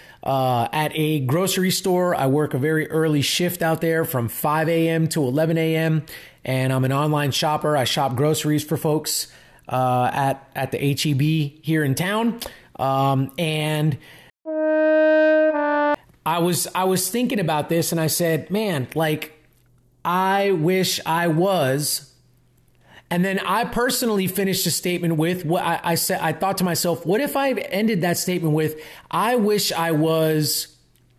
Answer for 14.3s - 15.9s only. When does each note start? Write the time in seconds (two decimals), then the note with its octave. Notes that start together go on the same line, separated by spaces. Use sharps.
14.48 D#4
15.53 D4